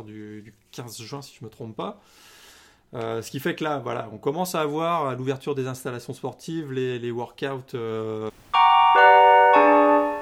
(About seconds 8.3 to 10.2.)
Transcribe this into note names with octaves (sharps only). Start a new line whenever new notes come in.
F#5 G5 A#5 C#6 D6
G4 B4 D5 F#5 A#5
D4 G#4 D5 G#5 A5 C#6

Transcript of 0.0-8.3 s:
du, 15 juin, si je ne me trompe pas. Euh, ce qui fait que là, voilà, on commence à avoir l'ouverture des installations sportives, les, les workouts